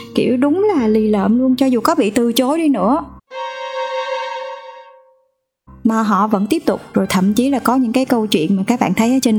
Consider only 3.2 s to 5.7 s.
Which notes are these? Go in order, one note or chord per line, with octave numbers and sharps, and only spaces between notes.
C5 C#5 A#5